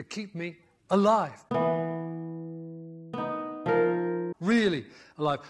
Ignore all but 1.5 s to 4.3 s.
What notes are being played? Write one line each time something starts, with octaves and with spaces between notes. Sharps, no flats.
E3 B3
B3 D#4
F3 A#4